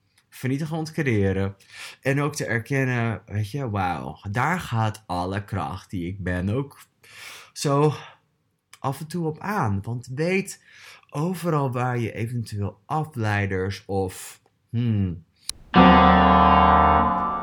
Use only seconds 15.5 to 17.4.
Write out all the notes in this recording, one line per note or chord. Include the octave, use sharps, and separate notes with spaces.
D#2 D3 F#3 C4 C5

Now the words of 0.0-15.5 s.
vernietigen ontcreëren. En ook te erkennen, weet je, wauw, daar gaat alle kracht die ik ben ook zo af en toe op aan. Want weet, overal waar je eventueel afleiders of hmm,